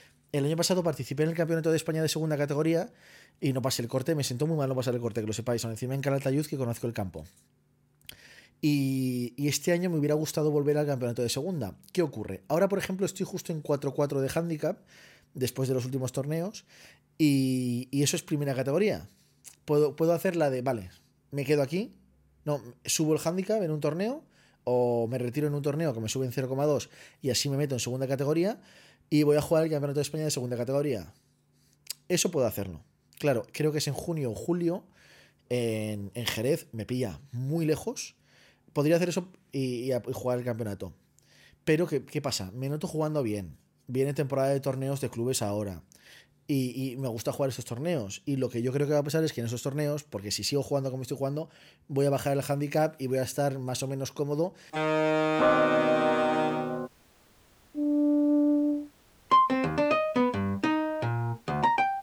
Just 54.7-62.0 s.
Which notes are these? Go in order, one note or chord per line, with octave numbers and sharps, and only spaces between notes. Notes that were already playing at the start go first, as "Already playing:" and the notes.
D#3
B2 C4 D5
D4
C6
C4
D#2
D4
D#5
B3
G2
D#4
A#2
D2
A#5
G5